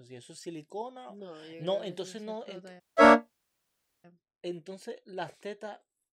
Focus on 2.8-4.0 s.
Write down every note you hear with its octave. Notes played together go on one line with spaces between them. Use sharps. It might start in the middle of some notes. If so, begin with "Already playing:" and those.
A#3 D4 A#4 C#5 E5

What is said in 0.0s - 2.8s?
Si eso es silicona. No, entonces no.